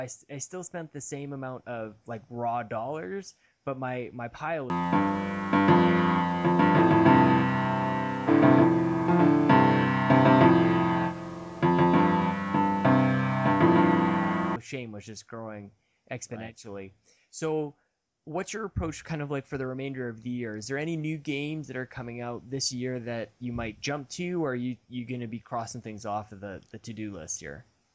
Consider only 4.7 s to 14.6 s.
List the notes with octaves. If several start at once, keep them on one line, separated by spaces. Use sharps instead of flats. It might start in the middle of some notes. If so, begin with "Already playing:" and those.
Already playing: F2
G2
G2
F2
F2
G2
F2 A2
F2 A2
G2 C3
A2 D3
G2 C3
F2 A2
F3
A2 D3
G2 C3
G2 C3
G2 C3
F2 A2
F2
F2
G2
G2
G2 C3
G2
F2 A2
G2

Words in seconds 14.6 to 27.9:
of shame was just growing exponentially. So what's your approach kind of like for the remainder of the year? Is there any new games that are coming out this year that you might jump to or are you you going to be crossing things off of the the to-do list here?